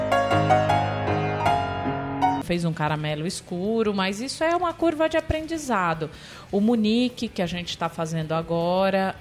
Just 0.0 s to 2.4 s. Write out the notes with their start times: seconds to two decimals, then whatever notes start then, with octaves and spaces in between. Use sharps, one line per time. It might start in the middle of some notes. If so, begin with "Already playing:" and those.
Already playing: G#1 D#5
0.12 C#5 F5
0.31 G#2 D#3 C#5 F5
0.50 D#5 F#5
0.69 G#1 F5 G#5
1.07 G#2 D#3
1.40 A#5
1.45 F#1 F5 G#5
1.84 F#2 C#3
2.22 F#5 A#5